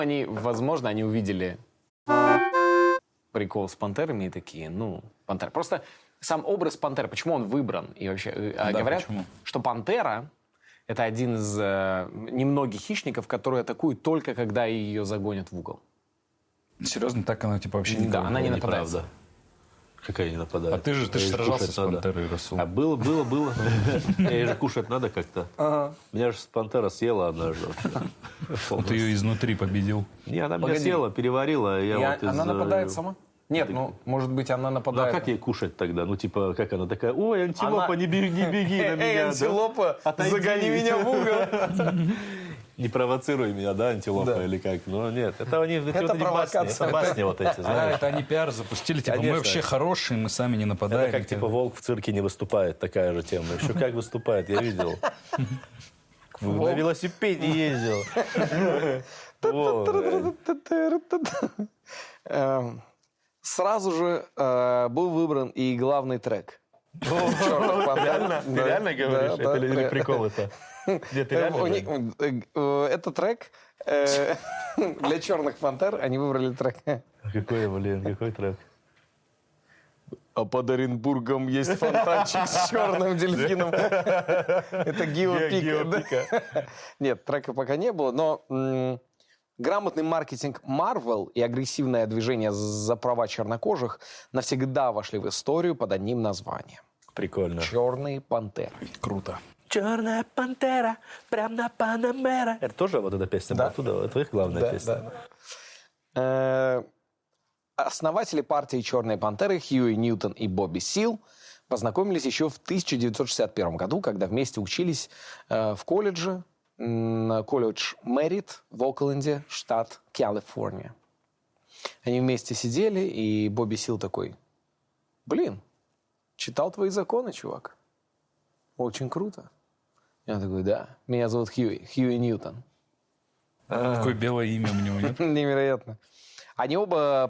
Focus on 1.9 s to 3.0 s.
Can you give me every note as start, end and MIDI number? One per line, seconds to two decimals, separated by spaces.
2.09 2.36 47
2.09 2.36 62
2.25 2.46 65
2.25 2.46 66
2.25 2.46 79
2.53 2.90 65
2.53 2.96 72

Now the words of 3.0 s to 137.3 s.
прикол с пантерами и такие, ну, пантера. Просто сам образ пантеры, почему он выбран? И вообще э, а Да, говорят, почему? что пантера это один из э, немногих хищников, которые атакуют только когда ее загонят в угол. Серьезно, так она типа вообще не Да, она не нападает. Какая не нападает? А ты же- ты же Ей сражался с пантерой, Расул. А было, было, было. Ей же кушать надо как-то. Меня же пантера съела однажды вообще. Ты ее изнутри победил. Не, она меня съела, переварила. и Я И вот из, она э, нападает сама? Нет, ну, может быть, она Ну, а нападает. как ей кушать тогда? Ну, типа, как она такая, ой, антилопа, Она- не беги, не беги на Эй, меня. да? антилопа, загони меня в угол. Не провоцируй меня, да, антилопа или как? Ну, нет, это они, это, эти провокация. басни, это басни вот эти, А, знаешь. это они пиар запустили, типа, мы Конечно. вообще хорошие, мы сами не нападаем. Это как типа волк в цирке не выступает, такая же тема. Еще как выступает, я видел. На велосипеде ездил. Эм, Сразу же э, был выбран и главный трек. Реально? Ты Да, реально говоришь? да, да, Это или да. прикол это? Ты Э, э, Это трек э, для черных пантер. Они выбрали трек. Какой, блин, какой трек? А под Оренбургом есть фонтанчик с черным дельфином. Это Геопика. Нет, трека пока не было, но грамотный маркетинг Marvel и агрессивное движение за права чернокожих навсегда вошли в историю под одним названием. Прикольно. Черные пантеры. Круто. Черная пантера, прям на Панамера. Это тоже вот эта песня была оттуда? Это их главная Да, песня? Э, Основатели партии «Черные пантеры» Хьюи Ньютон и Бобби Сил познакомились еще в 1961 году, когда вместе учились э, в колледже, колледж Мэрит в Окленде, штат Калифорния. Они вместе сидели, и Бобби Сил такой, блин, читал твои законы, чувак. Очень круто. Я такой, да, меня зовут Хьюи, Хьюи Ньютон. Какое белое имя у него, нет? Невероятно. Они оба